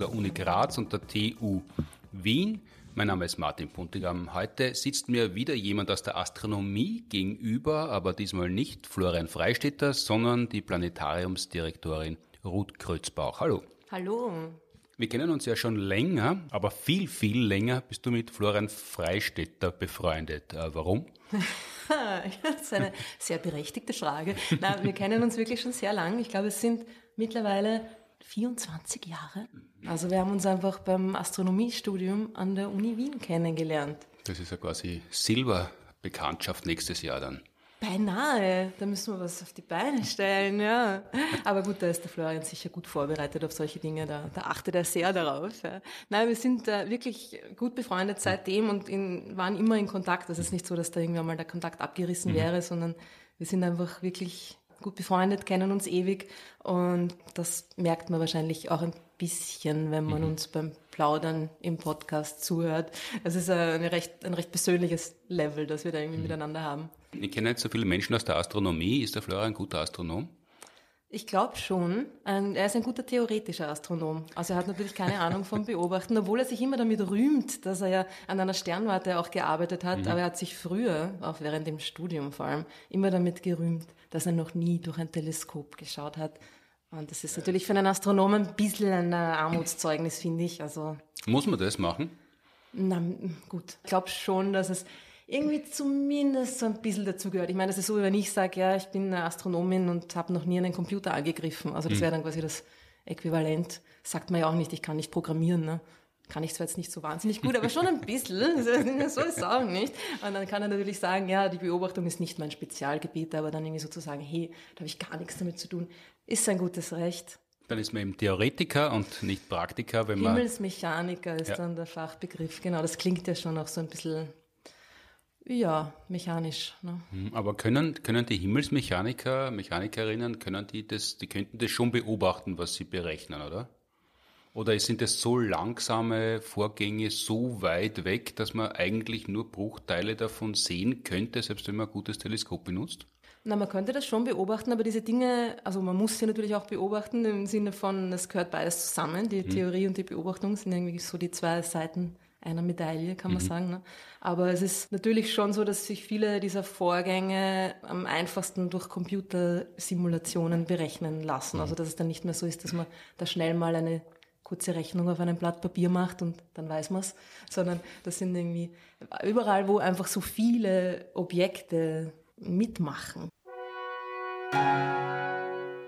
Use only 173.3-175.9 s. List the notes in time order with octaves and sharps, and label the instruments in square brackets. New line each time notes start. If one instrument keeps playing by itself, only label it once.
[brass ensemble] F#4 B4
[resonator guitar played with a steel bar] C#3 F#3 G#5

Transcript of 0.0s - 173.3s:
der Uni Graz und der TU Wien. Mein Name ist Martin Puntigam. Heute sitzt mir wieder jemand aus der Astronomie gegenüber, aber diesmal nicht Florian Freistetter, sondern die Planetariumsdirektorin Ruth Krötzbauch. Hallo. Hallo. Wir kennen uns ja schon länger, aber viel, viel länger bist du mit Florian Freistetter befreundet. Äh, warum? das ist eine sehr berechtigte Frage. Nein, wir kennen uns wirklich schon sehr lang. Ich glaube, es sind mittlerweile 24 Jahre. Also wir haben uns einfach beim Astronomiestudium an der Uni Wien kennengelernt. Das ist ja quasi Silberbekanntschaft nächstes Jahr dann. Beinahe, da müssen wir was auf die Beine stellen, ja. Aber gut, da ist der Florian sicher gut vorbereitet auf solche Dinge, da, da achtet er sehr darauf. Ja. Nein, wir sind äh, wirklich gut befreundet seitdem und in, waren immer in Kontakt. Das ist nicht so, dass da irgendwann mal der Kontakt abgerissen mhm. wäre, sondern wir sind einfach wirklich gut befreundet, kennen uns ewig und das merkt man wahrscheinlich auch ein bisschen, wenn man mhm. uns beim Plaudern im Podcast zuhört. Es ist recht, ein recht persönliches Level, das wir da irgendwie mhm. miteinander haben. Ich kenne jetzt so viele Menschen aus der Astronomie. Ist der Florian ein guter Astronom? Ich glaube schon. Er ist ein guter theoretischer Astronom. Also er hat natürlich keine Ahnung vom Beobachten, obwohl er sich immer damit rühmt, dass er ja an einer Sternwarte auch gearbeitet hat. Mhm. Aber er hat sich früher, auch während dem Studium vor allem, immer damit gerühmt, dass er noch nie durch ein Teleskop geschaut hat. Und das ist natürlich für einen Astronomen ein bisschen ein Armutszeugnis, finde ich. Also Muss man das machen? Na gut, ich glaube schon, dass es irgendwie zumindest so ein bisschen dazugehört. Ich meine, das ist so, wenn ich sage, ja, ich bin eine Astronomin und habe noch nie einen Computer angegriffen. Also das mhm. wäre dann quasi das Äquivalent. Sagt man ja auch nicht, ich kann nicht programmieren. Ne? Kann ich zwar jetzt nicht so wahnsinnig gut, aber schon ein bisschen. so ist es auch nicht. Und dann kann er natürlich sagen, ja, die Beobachtung ist nicht mein Spezialgebiet, aber dann irgendwie sozusagen, hey, da habe ich gar nichts damit zu tun. Ist ein gutes Recht. Dann ist man eben Theoretiker und nicht Praktiker, wenn man. Himmelsmechaniker ist ja. dann der Fachbegriff. Genau, das klingt ja schon auch so ein bisschen ja, mechanisch. Ne? Hm, aber können, können die Himmelsmechaniker, Mechanikerinnen, können die das, die könnten das schon beobachten, was sie berechnen, oder? Oder sind das so langsame Vorgänge so weit weg, dass man eigentlich nur Bruchteile davon sehen könnte, selbst wenn man ein gutes Teleskop benutzt? Na, man könnte das schon beobachten, aber diese Dinge, also man muss sie natürlich auch beobachten im Sinne von, es gehört beides zusammen. Die hm. Theorie und die Beobachtung sind irgendwie so die zwei Seiten einer Medaille, kann man mhm. sagen. Ne? Aber es ist natürlich schon so, dass sich viele dieser Vorgänge am einfachsten durch Computersimulationen berechnen lassen. Mhm. Also dass es dann nicht mehr so ist, dass man da schnell mal eine kurze Rechnung auf einem Blatt Papier macht und dann weiß man's, sondern das sind irgendwie überall, wo einfach so viele Objekte mitmachen,